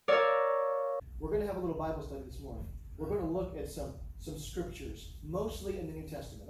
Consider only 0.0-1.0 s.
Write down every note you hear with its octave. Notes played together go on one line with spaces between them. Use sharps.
A#4 C#5 D5 F5 E6